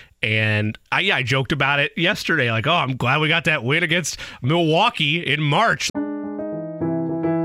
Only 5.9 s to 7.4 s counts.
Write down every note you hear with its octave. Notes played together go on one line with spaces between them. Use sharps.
G#3 D4
G#3
D#4
E3
C3 E3 E4
E3
E3 E4